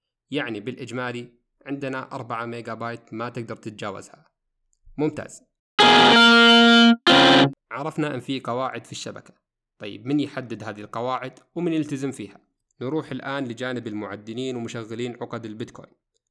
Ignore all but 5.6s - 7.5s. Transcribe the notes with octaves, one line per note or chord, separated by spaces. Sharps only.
B2 A#3 G#4
A#3 F5
C#3 C4 F4